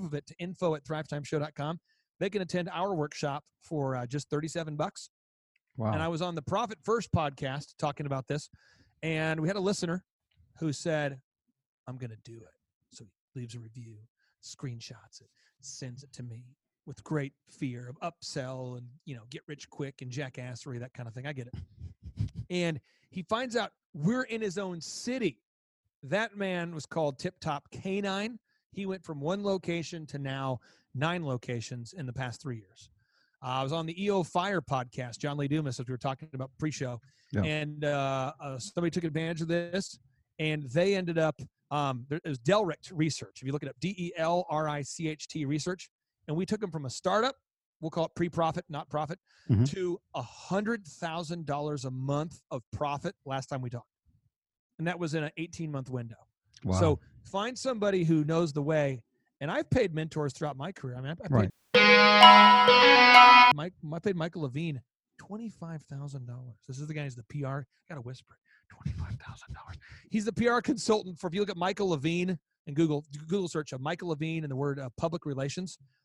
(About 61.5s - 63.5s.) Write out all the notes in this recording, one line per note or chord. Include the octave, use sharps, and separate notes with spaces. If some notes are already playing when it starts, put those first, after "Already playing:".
G#3 B4
F#5 B5 E6
B3 B4
C#4
B3
F#5 B5 E6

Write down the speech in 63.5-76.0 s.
Mike, I paid Michael Levine twenty-five thousand dollars. This is the guy who's the PR. I gotta whisper. Twenty-five thousand dollars. He's the PR consultant for. If you look at Michael Levine and Google Google search of Michael Levine and the word uh, public relations,